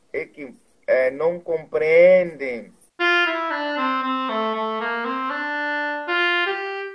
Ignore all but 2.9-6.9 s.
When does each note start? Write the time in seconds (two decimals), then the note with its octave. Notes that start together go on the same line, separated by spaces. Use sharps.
3.00 F4
3.26 E4
3.51 D4
3.77 C4
4.02 C4
4.29 A3
4.55 A3
4.80 A#3
5.05 C4
5.30 D4
6.08 F4
6.46 G4